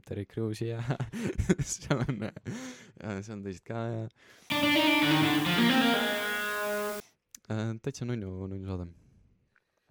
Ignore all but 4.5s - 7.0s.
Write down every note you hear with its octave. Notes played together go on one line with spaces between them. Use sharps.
D4
D4
D#4
D4
D3
D#3
D3
F3
A#3
C4
A#3
G#3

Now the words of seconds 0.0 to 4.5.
Terry Crews'i ja seal on, seal on teised ka ja